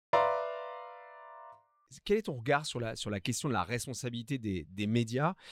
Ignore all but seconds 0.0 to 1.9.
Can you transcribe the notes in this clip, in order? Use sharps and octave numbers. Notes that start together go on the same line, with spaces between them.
B4 D5 E5 F5 A#5 C6